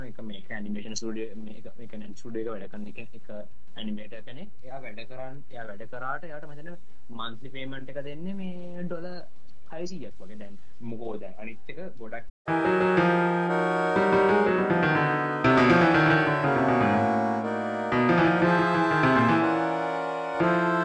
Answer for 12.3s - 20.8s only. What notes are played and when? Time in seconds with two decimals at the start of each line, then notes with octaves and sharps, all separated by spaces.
12.47 E3 G4 A#4 D#5 G#5
12.65 F#3
12.80 F#3
12.97 F3
13.47 D#4 F#4 A#4 C#5
13.96 G3
14.13 G3
14.29 G#3
14.45 F#3 B3 D#4 F#4
14.58 G3
14.70 F3
14.83 D#3
14.95 D3
15.44 C3 D4 F#4 A4 C#5 E5
15.57 B2
15.70 F3
15.81 E3
15.94 D#3
16.06 E3
16.10 D#3
16.27 D3
16.43 C#3 A#3 C#4 F#4
16.56 C3
16.68 B2
16.80 G#2
16.94 A2
17.42 A#3 D#4 F#4 A#4 D5
17.92 B2
18.09 F3
18.18 E3
18.25 F3
18.42 F3 G#4 C5 E5 A5
18.59 F3
18.74 E3
18.91 D#3
19.03 C3
19.16 A#2
19.29 E3
19.40 C#4 F4 A#4 D5 F#5
20.39 F3 E4 A4 C5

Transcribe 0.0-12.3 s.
එක මේක ඇනිමේෂන් සුඩිය මේක නැන් සුඩියක වැඩ කරන්න එක එක ඇනිමේට කනෙ එයා වැඩ කරන්න එයා වැඩ කරාට යට මතන මන්සි පේමන්ට් එක දෙන්න මේ ඩොල හයිසියක් වගේ දැන් මුකෝද අනිත්තක ගොඩක්